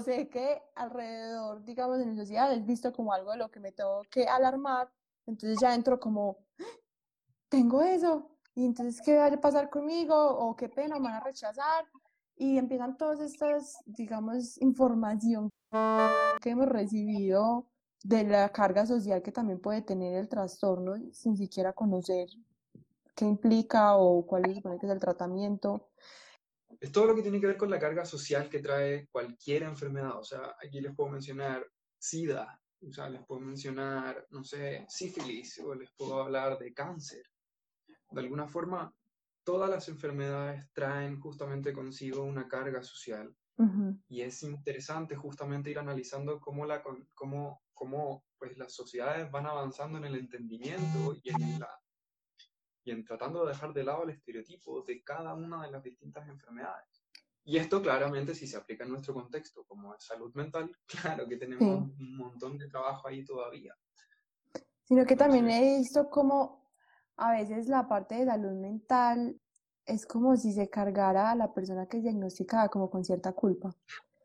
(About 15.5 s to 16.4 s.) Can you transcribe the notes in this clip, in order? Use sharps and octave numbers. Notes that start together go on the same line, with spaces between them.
A3
D5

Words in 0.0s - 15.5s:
sé que alrededor, digamos, en la sociedad es visto como algo de lo que me tengo que alarmar, entonces ya entro como, tengo eso, y entonces, ¿qué va a pasar conmigo? O qué pena, me van a rechazar, y empiezan todas estas, digamos, información